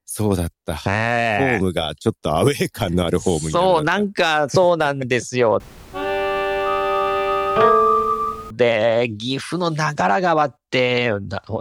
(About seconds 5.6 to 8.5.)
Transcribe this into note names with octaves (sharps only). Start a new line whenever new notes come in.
D4 G4
D#6
A3 A#3 D6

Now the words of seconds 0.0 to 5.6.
そうだった。ホええームがちょっとアウェー感のあるホームにそう、ななんか、そうなんですよ。